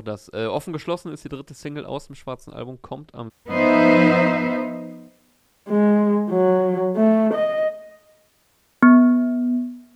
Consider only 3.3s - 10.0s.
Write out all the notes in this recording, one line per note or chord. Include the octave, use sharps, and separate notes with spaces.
F3 B3 D#4 C5 E5
G#3
F#3
A3
D#5
B3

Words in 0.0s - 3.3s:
das. Äh, offen geschlossen ist die dritte Single aus dem schwarzen Album, kommt am